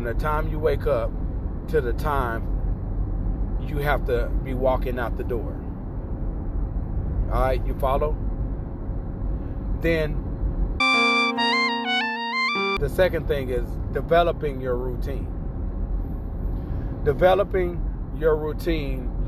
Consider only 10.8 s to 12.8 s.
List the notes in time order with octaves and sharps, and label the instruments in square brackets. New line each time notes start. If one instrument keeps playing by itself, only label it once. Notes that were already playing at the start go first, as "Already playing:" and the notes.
Already playing: [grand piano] C4 [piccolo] D6
[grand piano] A#3
[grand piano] A#3 [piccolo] A#5
[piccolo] C6
A#5
F#5
A5
A#5
C6
D6
[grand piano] G3